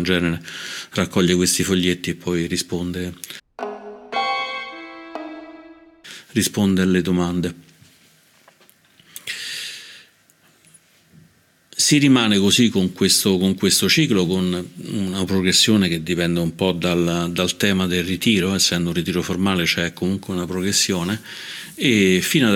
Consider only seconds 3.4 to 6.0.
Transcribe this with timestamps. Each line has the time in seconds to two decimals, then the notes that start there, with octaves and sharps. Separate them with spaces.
3.59 G#3 A3 B3
4.12 A#3 C5 G5 C#6
4.72 E4
5.15 D#4